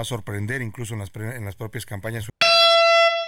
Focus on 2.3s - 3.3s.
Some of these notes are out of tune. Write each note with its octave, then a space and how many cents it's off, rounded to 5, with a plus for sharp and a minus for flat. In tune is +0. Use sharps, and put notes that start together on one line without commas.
E5 +35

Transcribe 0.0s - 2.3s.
sorprender incluso en las, en las propias campañas